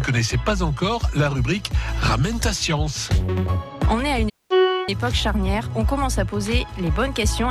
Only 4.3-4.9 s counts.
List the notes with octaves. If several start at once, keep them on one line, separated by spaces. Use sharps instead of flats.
F#4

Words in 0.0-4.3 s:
connaissez pas encore la rubrique Ramène ta science. On est à une